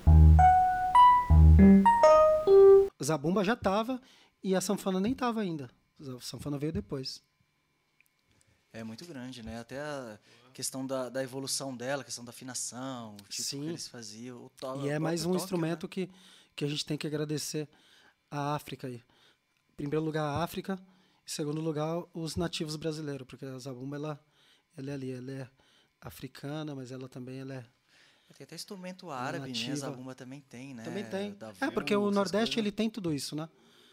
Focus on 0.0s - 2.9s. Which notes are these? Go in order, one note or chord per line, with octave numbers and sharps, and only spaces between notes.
D#2
F#5
B5
D#2
G3
A#5
D#5
G4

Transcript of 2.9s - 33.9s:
Zabumba já estava e a sanfona nem estava ainda. A sanfona veio depois. É muito grande, né? Até a questão da, da evolução dela, a questão da afinação, o tipo Sim. que eles faziam. O e é mais um toque, instrumento né? que, que a gente tem que agradecer à África aí primeiro lugar a África, em segundo lugar os nativos brasileiros, porque a zabumba ela, ela é ali, ela é africana, mas ela também ela é tem até instrumento árabe, nativa. né? A zabumba também tem, né? Também tem. é, porque o Nordeste ele tem tudo isso, né?